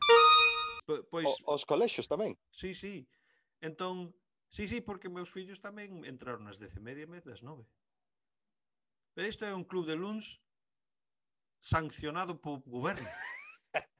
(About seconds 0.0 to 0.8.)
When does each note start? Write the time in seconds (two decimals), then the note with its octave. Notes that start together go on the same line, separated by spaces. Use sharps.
0.02 D6
0.09 A#4
0.16 D#6